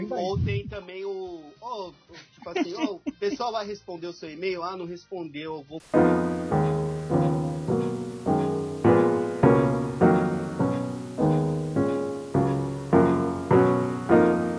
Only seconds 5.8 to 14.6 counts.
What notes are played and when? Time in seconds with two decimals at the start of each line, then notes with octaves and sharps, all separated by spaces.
5.94 F2 F3 B3 D#4
6.51 D#2 D#3 G#3
7.10 D#2 C#3 F3 B3
7.68 B2 F#3 A#3
8.26 F#2 D#3 G#3
8.84 A#2 F3 G#3 B3
9.43 C#2 B2 A#3 C#4
10.01 F2 D#3 F#3 A#3 D#4
10.59 B2 F#3 C#4
11.18 D#2 D#3 G#3 B3 D#4
11.76 A#2 G#3 C#4
12.34 C#2 C#3 F#3
12.93 F#2 C#3 F3 A#3
13.51 B2 F#3 C#4
14.09 F2 F3 A#3 D#4